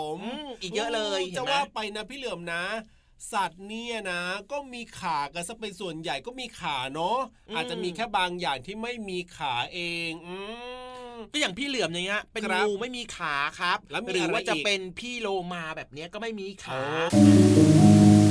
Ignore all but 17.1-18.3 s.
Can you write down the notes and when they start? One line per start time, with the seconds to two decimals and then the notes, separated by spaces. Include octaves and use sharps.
17.12 G#2 D4
17.34 F#3
17.56 D#3
17.78 G#2
18.00 G#2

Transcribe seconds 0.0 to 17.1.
มอีกเยอะเลยจะว่าไปนะพี่เหลือมนะสัตว์เนี่ยนะก็มีขากันซะเป็นส่วนใหญ่ก็มีขาเนาะอาจจะมีแค่บางอย่างที่ไม่มีขาเอง อืก็อย่างพี่เหลือมอย่างเงี้ยเป็นงูไม่มีขาครับหรือว่าจะเป็นพี่โลมาแบบเนี้ยก็ไม่มีขา